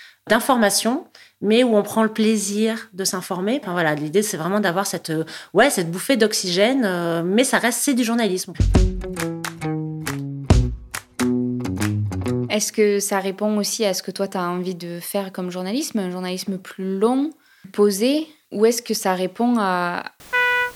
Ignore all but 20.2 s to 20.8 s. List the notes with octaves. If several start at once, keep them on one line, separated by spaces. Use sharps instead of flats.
B4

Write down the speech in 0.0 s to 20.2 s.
d'information, mais où on prend le plaisir de s'informer. Enfin, voilà, l'idée, c'est vraiment d'avoir cette, euh, ouais, cette bouffée d'oxygène, euh, mais ça reste, c'est du journalisme. Est-ce que ça répond aussi à ce que toi, tu as envie de faire comme journalisme, un journalisme plus long, posé ou est-ce que ça répond à,